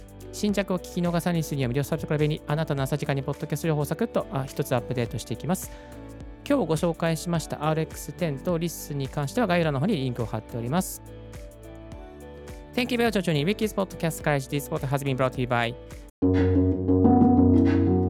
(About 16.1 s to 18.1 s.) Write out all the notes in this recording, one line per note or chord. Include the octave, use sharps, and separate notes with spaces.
F#2
F#2
F#2
F#2
F#2
B3
B3
F#2
E4
E4
F#3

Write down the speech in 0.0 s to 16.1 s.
新着を聞き逃さにするには無料サブスクラブにあなたの朝時間にポッドキャスト情報をサクッと一つアップデートしていきます。今日ご紹介しました RX10 とリスに関しては概要欄の方にリンクを貼っております。Thank you very much for joining Ricky's Podcast This podcast has been brought to you by